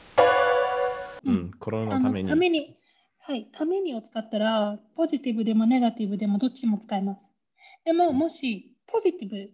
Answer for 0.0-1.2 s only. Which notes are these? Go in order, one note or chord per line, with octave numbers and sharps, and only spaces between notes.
B4 C#5 D5 F5 F#5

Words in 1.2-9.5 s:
うん、コロナのために。ために、はい、ためにを使ったら、ポジティブでもネガティブでもどっちも使えます。でも、もし、ポジティブ